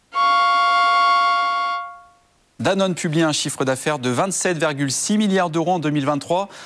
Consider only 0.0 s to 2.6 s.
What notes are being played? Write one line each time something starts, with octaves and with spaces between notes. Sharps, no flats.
F5 C#6